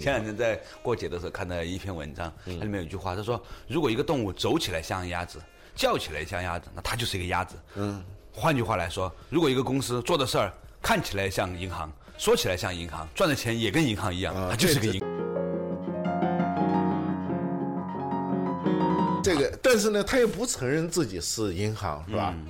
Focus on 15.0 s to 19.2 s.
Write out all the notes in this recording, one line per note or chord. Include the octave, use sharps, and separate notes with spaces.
F2 G#4
F3 A#4
F2 C#5
F3
F#2
F3
D#5
F#2 F5
F3 F#5
F#2 F5
D#3 F#3 G#5
G#5
F#2 A#5
D#3 F#3
F#2
C#3 F3
F#2
C#3 F3 G#5
F#2 B5
A#5
C#3 F#3 G#5
F#2 A#5
C#3 F#3
F2 B5
D#3 F#3
F2 A#5
B5
D#3 F#3 A#5
B5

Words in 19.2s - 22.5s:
这个，但是呢，他又不承认自己是银行，是吧？